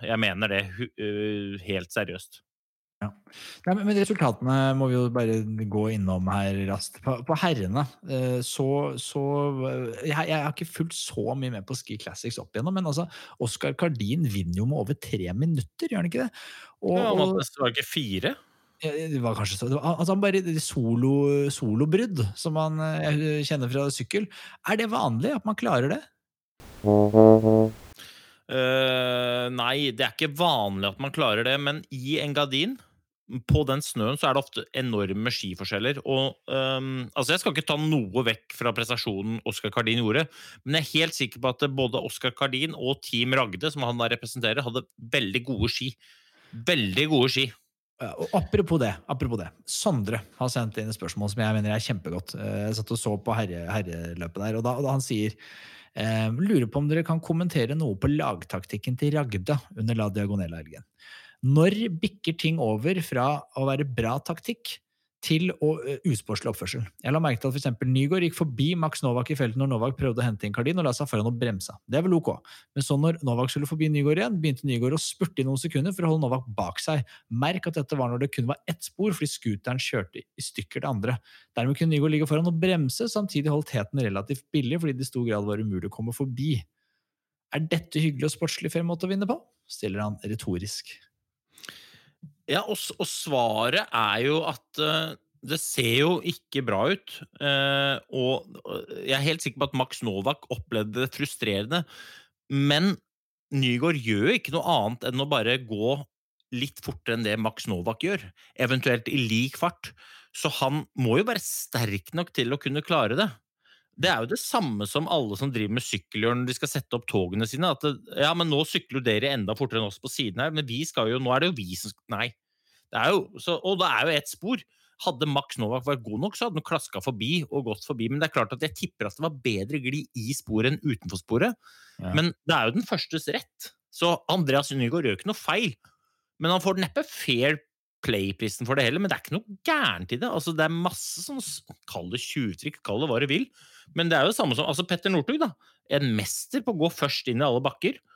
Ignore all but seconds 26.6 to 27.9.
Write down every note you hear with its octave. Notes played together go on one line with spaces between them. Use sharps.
G#2
A2
A2